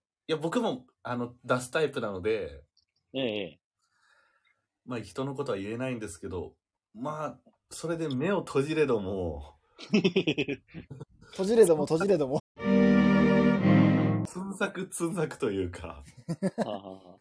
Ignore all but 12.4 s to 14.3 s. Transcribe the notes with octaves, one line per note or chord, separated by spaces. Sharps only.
D#2 G3 B3 A#4 D5
A2 D#3 F3 G3 C4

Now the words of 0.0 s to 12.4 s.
いや、僕も、あの、出すタイプなので、ええ。まあ、人のことは言えないんですけど、まあ、それで目を閉じれども、閉じれども閉じれども。